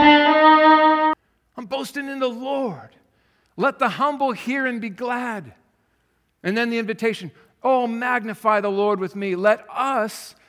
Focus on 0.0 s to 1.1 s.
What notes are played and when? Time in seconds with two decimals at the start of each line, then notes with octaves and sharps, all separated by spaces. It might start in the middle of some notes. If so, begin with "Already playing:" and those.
Already playing: D4
0.29 D#4